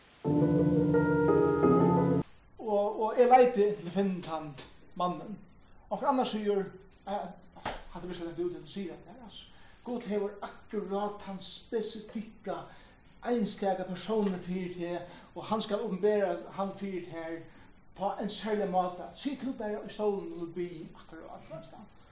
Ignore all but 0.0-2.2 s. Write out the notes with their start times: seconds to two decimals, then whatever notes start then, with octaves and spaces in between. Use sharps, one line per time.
0.24 F1 D#2 D3 F3 A4
0.42 B4
0.59 B4
0.77 A#4
0.94 A#4
1.28 G#4
1.62 F2 C#3 F3 G#4
1.80 A4
1.97 B4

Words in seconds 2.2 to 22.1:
og, og jeg leite til å finne han mannen. Og annars sier, eh, hadde vi sett ut, sier at, er altså, God hever akkurat han spesifikka einstaka personer fyrir til, og han skal openbera han fyrir til på en særlig måte. Sier du deg i stolen og bi akkurat,